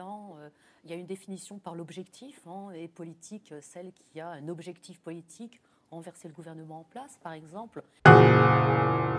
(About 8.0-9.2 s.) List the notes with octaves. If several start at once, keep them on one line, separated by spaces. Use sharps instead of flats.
F#1 E2 A#2 F#4 G#4 F#6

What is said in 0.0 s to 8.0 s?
Hein. Euh, il y a une définition par l'objectif, hein, et politique, celle qui a un objectif politique, renverser le gouvernement en place, par exemple,